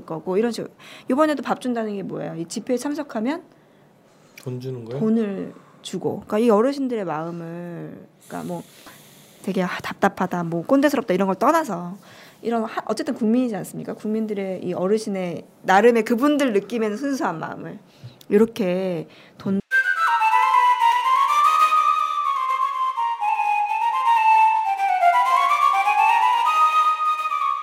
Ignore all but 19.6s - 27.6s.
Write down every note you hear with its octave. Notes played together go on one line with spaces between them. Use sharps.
G6
F#6
E6
A#5
A5
B5
C6
B5
A#5
B5
C6
C#6
D6
D#6
D#6
D6
D#6
D6
C#6
C6
C6
C#6
C6
A#5
G#5
A5
G#5
A5
A#5
C6
A#5
A5
G5
G5
F#5
F5
B5
C6
C#6
D6
C#6
G5
G#5
A5
A#5
B5
A#5
D#6
D#6
D#6
D6
C#6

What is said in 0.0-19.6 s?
거고 이런 식으로. 이번에도 밥 준다는 게 뭐예요? 이 집회에 참석하면 돈 주는 거야? 돈을 주고 그러니까 이 어르신들의 마음을 그러니까 뭐 되게 아, 답답하다 뭐 꼰대스럽다 이런 걸 떠나서 이런 하- 어쨌든 국민이지 않습니까 국민들의 이 어르신의 나름의 그분들 느낌에는 순수한 마음을 이렇게 돈